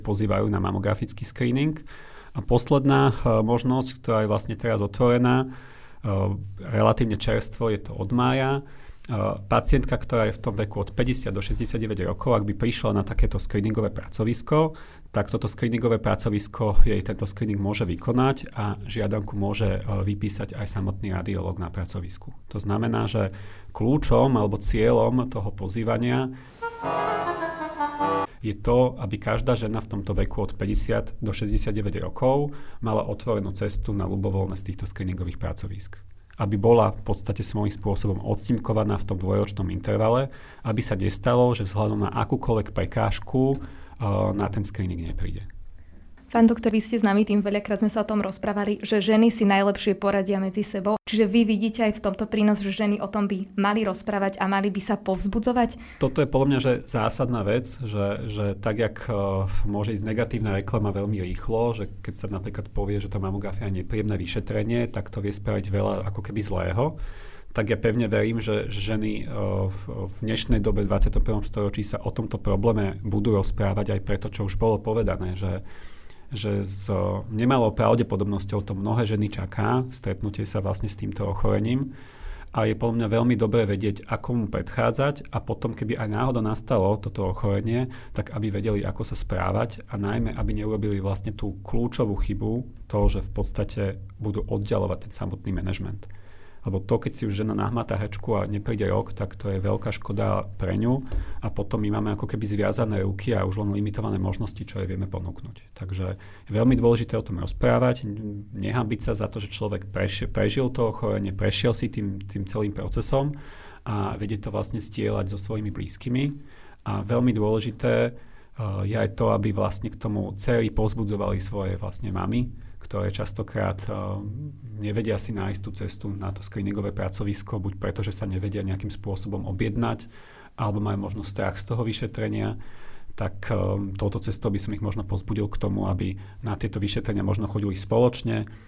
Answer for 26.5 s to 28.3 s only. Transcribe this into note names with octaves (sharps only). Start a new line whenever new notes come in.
A#4
F#2 C#3 E3
G#4
A4
G#4
F4
E4
D#4
D4
G2 E3 D4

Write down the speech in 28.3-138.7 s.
je to, aby každá žena v tomto veku od 50 do 69 rokov mala otvorenú cestu na ľubovoľné z týchto screeningových pracovisk aby bola v podstate svojím spôsobom odstimkovaná v tom dvojročnom intervale, aby sa nestalo, že vzhľadom na akúkoľvek prekážku na ten screening nepríde. Pán doktor, vy ste s nami tým veľakrát sme sa o tom rozprávali, že ženy si najlepšie poradia medzi sebou. Čiže vy vidíte aj v tomto prínos, že ženy o tom by mali rozprávať a mali by sa povzbudzovať? Toto je podľa mňa že zásadná vec, že, že tak, jak uh, môže ísť negatívna reklama veľmi rýchlo, že keď sa napríklad povie, že tá mamografia je nepríjemné vyšetrenie, tak to vie spraviť veľa ako keby zlého tak ja pevne verím, že ženy uh, v dnešnej dobe 21. storočí sa o tomto probléme budú rozprávať aj preto, čo už bolo povedané, že že s nemalou pravdepodobnosťou to mnohé ženy čaká, stretnutie sa vlastne s týmto ochorením a je podľa mňa veľmi dobré vedieť, ako mu predchádzať a potom, keby aj náhodou nastalo toto ochorenie, tak aby vedeli, ako sa správať a najmä, aby neurobili vlastne tú kľúčovú chybu, to, že v podstate budú oddialovať ten samotný manažment. Lebo to, keď si už žena nahmatá hečku a nepríde rok, tak to je veľká škoda pre ňu a potom my máme ako keby zviazané ruky a už len limitované možnosti, čo jej vieme ponúknuť. Takže je veľmi dôležité o tom rozprávať, nehambiť sa za to, že človek prešiel, prežil to ochorenie, prešiel si tým, tým celým procesom a vedieť to vlastne stieľať so svojimi blízkymi. A veľmi dôležité uh, je aj to, aby vlastne k tomu celý pozbudzovali svoje vlastne mamy, ktoré častokrát uh, nevedia si nájsť tú cestu na to screeningové pracovisko, buď preto, že sa nevedia nejakým spôsobom objednať, alebo majú možno strach z toho vyšetrenia, tak um, touto cestou by som ich možno pozbudil k tomu, aby na tieto vyšetrenia možno chodili spoločne,